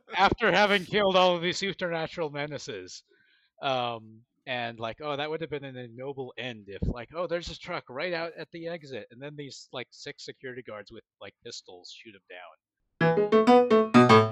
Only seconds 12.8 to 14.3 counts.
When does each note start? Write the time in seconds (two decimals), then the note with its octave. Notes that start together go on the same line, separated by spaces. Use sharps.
13.01 E3
13.17 G#3
13.32 A3
13.47 B3
13.70 A3
13.94 B2
14.09 A2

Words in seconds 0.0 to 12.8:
after having killed all of these supernatural menaces. Um, and like, oh, that would have been an ignoble end if like, oh, there's this truck right out at the exit, and then these like six security guards with like pistols shoot him down.